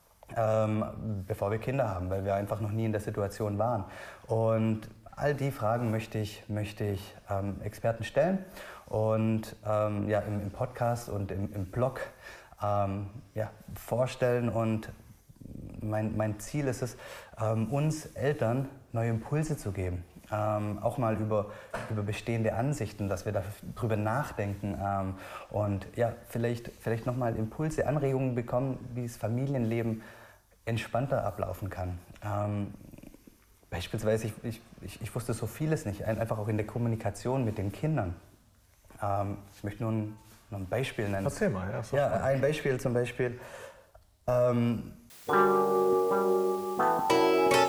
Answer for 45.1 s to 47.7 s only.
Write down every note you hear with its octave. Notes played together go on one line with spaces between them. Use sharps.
F#2 D3 G3 F#4 G#5 D6
G3
E3 A3 B3 G5 A5
F#2 D4 E4 F#5
G#5
C#4 A4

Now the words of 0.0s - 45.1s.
Ähm, bevor wir Kinder haben, weil wir einfach noch nie in der Situation waren. Und all die Fragen möchte ich, möchte ich ähm, Experten stellen und ähm, ja, im, im, Podcast und im, im Blog ähm, ja, vorstellen und mein, mein Ziel ist es, ähm, uns Eltern neue Impulse zu geben. Ähm, auch mal über, über bestehende Ansichten, dass wir darüber nachdenken ähm, und ja, vielleicht, vielleicht nochmal Impulse, Anregungen bekommen, wie das Familienleben entspannter ablaufen kann. Ähm, beispielsweise, ich, ich, ich, wusste so vieles nicht, einfach auch in der Kommunikation mit den Kindern. Ähm, ich möchte nur ein, nur ein Beispiel nennen. Erzähl mal, ja. So ja, ein Beispiel zum Beispiel. Ähm,